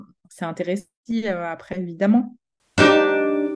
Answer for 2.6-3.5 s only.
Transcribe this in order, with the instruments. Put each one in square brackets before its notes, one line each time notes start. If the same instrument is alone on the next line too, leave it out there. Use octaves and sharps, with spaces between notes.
[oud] D4 D#4 G4